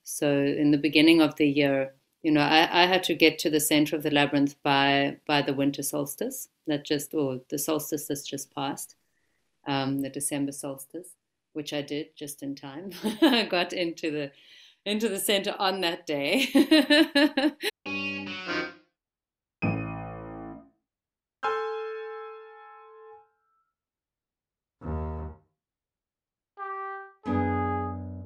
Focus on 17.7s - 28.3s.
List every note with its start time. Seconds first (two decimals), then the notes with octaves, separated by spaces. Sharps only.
17.86 G2 C#4
18.27 F#3
18.48 F#2 D#3 F3
19.62 A1 D#7
21.43 A4 G#5 C6 E6 F6 G6
24.82 D#2
26.59 G4
27.26 F#2 B3 D4 G#4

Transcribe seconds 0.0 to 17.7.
So in the beginning of the year, you know, I, I had to get to the center of the labyrinth by by the winter solstice that just or the solstice that's just passed, um, the December solstice, which I did just in time. I got into the into the center on that day.